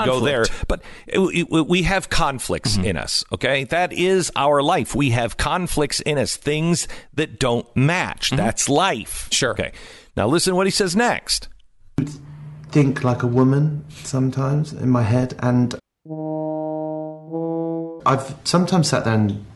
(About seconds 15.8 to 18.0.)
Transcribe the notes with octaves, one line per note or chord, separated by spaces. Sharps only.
D#3
E3